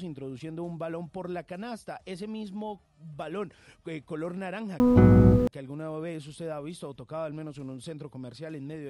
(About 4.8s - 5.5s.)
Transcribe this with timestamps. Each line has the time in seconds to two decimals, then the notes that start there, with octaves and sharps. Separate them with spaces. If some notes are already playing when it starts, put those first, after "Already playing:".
Already playing: B3
4.96 A#1 G#2 F#3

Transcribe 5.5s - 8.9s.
que alguna vez usted ha visto o tocado al menos en un centro comercial en medio